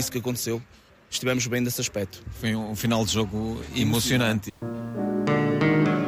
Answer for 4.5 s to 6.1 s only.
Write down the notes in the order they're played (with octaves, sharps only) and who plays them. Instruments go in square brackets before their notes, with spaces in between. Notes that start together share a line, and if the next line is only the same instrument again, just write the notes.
[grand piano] A#2
G#3 D4 F#4
[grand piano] A#2 [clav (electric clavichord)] D3
[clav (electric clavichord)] D#3 [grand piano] G#3 D4 F#4
[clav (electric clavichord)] F#3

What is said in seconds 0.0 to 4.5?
isso que aconteceu. Estivemos bem nesse aspecto. Foi um final de jogo emocionante,